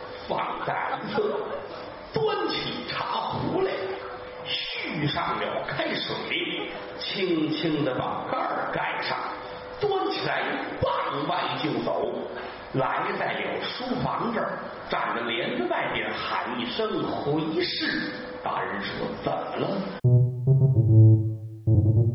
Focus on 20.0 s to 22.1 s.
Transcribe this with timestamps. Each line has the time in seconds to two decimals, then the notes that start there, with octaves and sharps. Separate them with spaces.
20.04 B2
20.47 C3
20.61 C3
20.75 A2
20.88 A2
21.67 A2
21.75 G#2
21.85 A2
21.96 A#2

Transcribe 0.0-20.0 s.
放在一侧。端起茶壶来，续上了开水，轻轻的把盖儿盖上，端起来往外就走。来在了书房这儿，站在帘子外边喊一声“回事”。大人说：“怎么了？